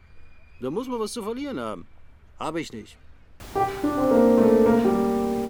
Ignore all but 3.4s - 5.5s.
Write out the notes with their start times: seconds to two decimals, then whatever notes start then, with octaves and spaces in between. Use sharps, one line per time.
3.55 G4
3.83 D4
3.97 C4
4.11 A#3
4.38 A3
4.66 A#3
4.84 G3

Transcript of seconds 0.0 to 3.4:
Da muss man was zu verlieren haben. Habe ich nicht.